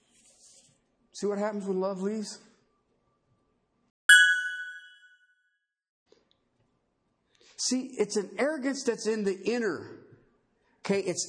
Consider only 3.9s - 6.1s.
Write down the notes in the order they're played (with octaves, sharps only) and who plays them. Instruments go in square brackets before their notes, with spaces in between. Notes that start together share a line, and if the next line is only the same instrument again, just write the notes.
[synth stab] F#6 G#6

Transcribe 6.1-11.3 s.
See, it's an arrogance that's in the inner. Okay, it's,